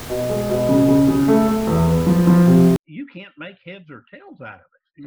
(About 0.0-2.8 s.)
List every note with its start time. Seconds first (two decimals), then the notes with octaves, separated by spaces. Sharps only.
0.10 B2
0.29 G#3
0.49 B2
0.69 C#3
0.88 C#3
1.08 C#3
1.28 A3
1.48 A3
1.67 E2
1.87 B3
2.07 F3
2.27 F3
2.47 C3